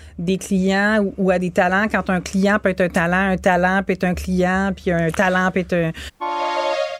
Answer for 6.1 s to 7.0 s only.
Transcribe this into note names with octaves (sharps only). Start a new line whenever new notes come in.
D4 F4 C#5 D#5 F5 C#6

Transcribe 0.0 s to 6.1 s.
des clients ou, ou à des talents quand un client peut être un talent, un talent peut être un client, puis un talent peut être un,